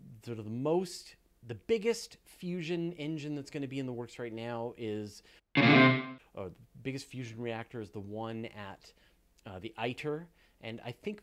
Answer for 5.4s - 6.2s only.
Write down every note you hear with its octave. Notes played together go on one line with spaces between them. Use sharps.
C#3
A#2
D3
C3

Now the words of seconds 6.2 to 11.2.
uh, the biggest fusion reactor is the one at uh, the ITER. And I think